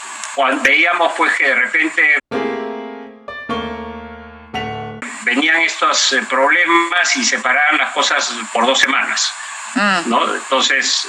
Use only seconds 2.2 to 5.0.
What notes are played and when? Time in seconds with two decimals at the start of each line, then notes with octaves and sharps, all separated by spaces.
2.31 A3 A#3 C4 E4 G4 G#4
3.28 D5
3.49 D#2 A3 A#3 C#6 G7
4.53 D1 A3 F#5 B6 F7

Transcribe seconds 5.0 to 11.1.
venían estos eh, problemas y separaban las cosas por dos semanas. Mm. ¿no? Entonces...